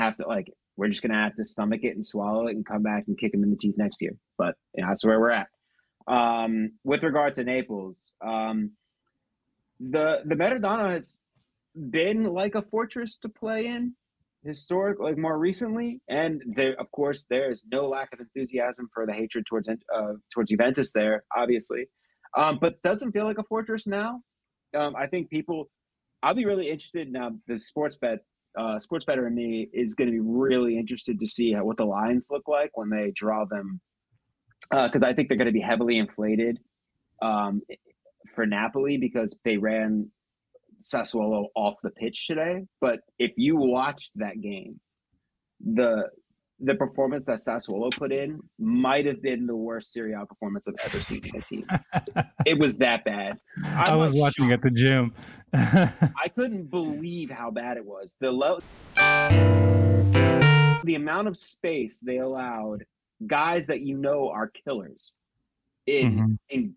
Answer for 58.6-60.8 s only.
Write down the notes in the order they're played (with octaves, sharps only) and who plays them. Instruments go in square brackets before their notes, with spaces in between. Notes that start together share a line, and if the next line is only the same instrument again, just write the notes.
[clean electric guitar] D3 D5 G5
[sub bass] G2 [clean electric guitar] A#2 E3
[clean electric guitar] C3 E3
[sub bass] D3 [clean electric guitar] A#4